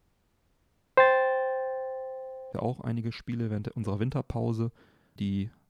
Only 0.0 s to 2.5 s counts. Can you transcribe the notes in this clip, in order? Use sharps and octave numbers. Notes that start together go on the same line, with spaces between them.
C5 G5 A6